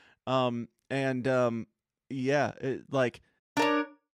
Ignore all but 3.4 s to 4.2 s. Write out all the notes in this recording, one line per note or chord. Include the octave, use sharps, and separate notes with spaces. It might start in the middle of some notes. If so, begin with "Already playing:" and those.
D4 A#4 C#5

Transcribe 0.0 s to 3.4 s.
Um, and um, yeah, it, like